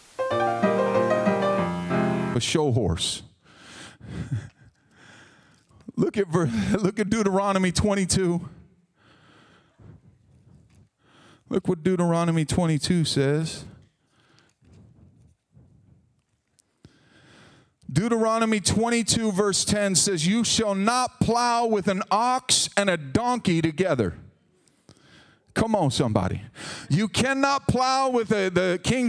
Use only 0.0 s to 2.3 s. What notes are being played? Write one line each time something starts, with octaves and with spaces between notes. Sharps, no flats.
C5
A#2 D5
G5
F5
G3 A#3 D#5
C5
A#4
A#2 C5
D#5
G3 A#3 D#5
D5
F2
C3 F3 G#3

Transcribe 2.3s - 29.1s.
a show horse. look, at, look at Deuteronomy 22. Look what Deuteronomy 22 says. Deuteronomy 22, verse 10 says, You shall not plow with an ox and a donkey together. Come on, somebody. You cannot plow with a, the King